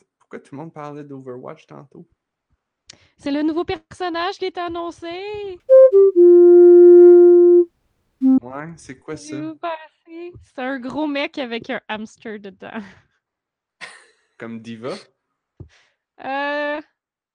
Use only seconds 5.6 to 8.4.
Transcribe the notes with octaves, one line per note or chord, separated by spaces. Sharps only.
C5
G4
F4
C4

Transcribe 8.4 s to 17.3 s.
Ouais, c'est quoi ça? C'est un gros mec avec un hamster dedans. Comme Diva? Euh.